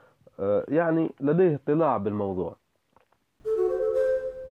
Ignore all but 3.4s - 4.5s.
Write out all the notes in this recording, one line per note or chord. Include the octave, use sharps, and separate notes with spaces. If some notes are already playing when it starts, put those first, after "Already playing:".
A4
F#4
C5
A4
C5